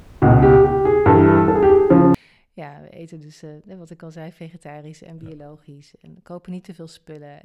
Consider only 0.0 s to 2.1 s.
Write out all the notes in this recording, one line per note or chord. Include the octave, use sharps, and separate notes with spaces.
C#2 B2 F#4
G4
G4
G#4
G2 E3 A4
A4
G#4
G4
G#4
C#3 F3